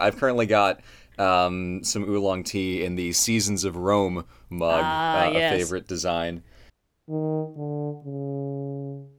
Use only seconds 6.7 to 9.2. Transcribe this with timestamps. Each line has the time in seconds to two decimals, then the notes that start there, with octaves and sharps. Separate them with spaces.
7.09 D#3
7.56 D3
8.04 C#3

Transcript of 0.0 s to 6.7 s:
I've currently got um, some oolong tea in the Seasons of Rome mug, Ah, uh, yes. a favorite design.